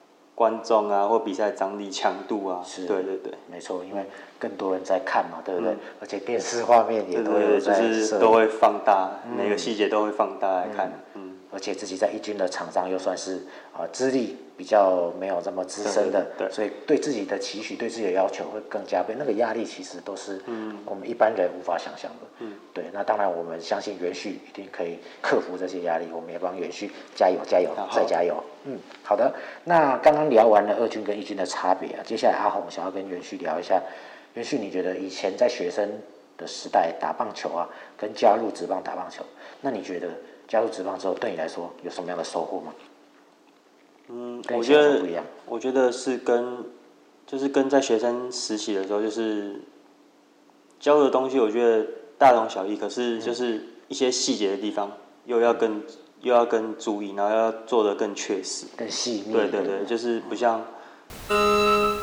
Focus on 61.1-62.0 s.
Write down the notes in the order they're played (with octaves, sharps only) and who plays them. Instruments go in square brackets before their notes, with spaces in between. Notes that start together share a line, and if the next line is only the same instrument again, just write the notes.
[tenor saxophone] G#3 [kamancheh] E6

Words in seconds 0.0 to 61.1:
观众啊，或比赛张力强度啊，是，对对对，没错，因为更多人在看嘛，对不对？而且电视画面也都有在，就是都会放大，每个细节都会放大来看，嗯，而且自己在一军的场上又算是啊资历。比较没有这么资深的，对，所以对自己的期许、对自己的要求会更加倍。那个压力其实都是我们一般人无法想象的。嗯，对。那当然，我们相信元旭一定可以克服这些压力。我们也帮元旭加油、加油、再加油。嗯，好的。那刚刚聊完了二军跟一军的差别啊，接下来阿红想要跟元旭聊一下。元旭，你觉得以前在学生的时代打棒球啊，跟加入职棒打棒球，那你觉得加入职棒之后对你来说有什么样的收获吗？嗯，我觉得我觉得是跟，就是跟在学生实习的时候，就是教的东西，我觉得大同小异。可是就是一些细节的地方，又要更又要更注意，然后要做的更确实、更细腻。对对对，就是不像